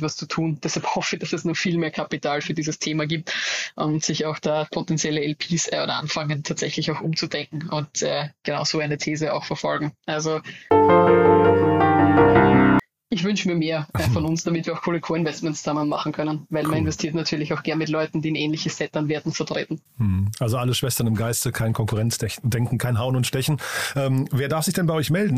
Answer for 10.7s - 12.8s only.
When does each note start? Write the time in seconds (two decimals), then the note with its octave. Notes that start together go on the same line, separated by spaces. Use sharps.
10.71 G2 A4
10.89 F3 C5
11.07 F3 A#4
11.25 G2 A4
11.44 G2 A#4
11.62 D#3
11.80 D#3 G4
11.99 G2
12.17 C2 A#4
12.35 C2
12.53 C3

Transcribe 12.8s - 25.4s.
ich wünsche mir mehr äh, von uns, damit wir auch coole Co-Investments zusammen machen können, weil cool. man investiert natürlich auch gern mit Leuten, die ein ähnliches Set an Werten vertreten. Hm. Also alle Schwestern im Geiste, kein Konkurrenzdenken, kein Hauen und Stechen. Ähm, wer darf sich denn bei euch melden?